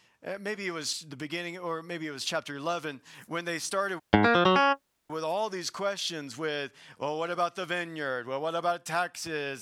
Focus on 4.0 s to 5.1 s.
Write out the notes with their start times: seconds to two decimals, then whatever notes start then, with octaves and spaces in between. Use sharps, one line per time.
4.14 G#2
4.24 A#3
4.35 F3
4.45 F#3
4.56 C#4